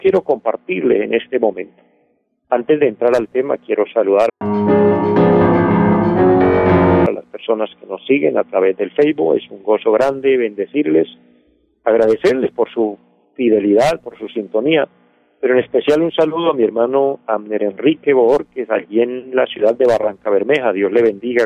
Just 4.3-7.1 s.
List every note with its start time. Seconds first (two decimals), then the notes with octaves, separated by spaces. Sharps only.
4.41 G#2
4.66 F3 G#3 D4 G#4
4.91 G#2
5.16 F3 B3 D4 G#4
5.41 A1
5.66 G#2 F3
5.91 A2
6.16 F#3 C#4 F#4
6.40 F#1
6.66 F#2 F3